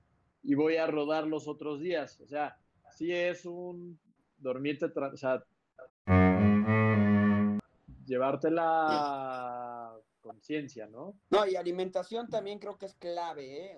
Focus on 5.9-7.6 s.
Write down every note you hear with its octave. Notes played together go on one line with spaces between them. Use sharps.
F#2
G#2
A2
G#2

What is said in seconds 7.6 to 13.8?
llevarte la conciencia, ¿no? No, y alimentación también creo que es clave, ¿eh?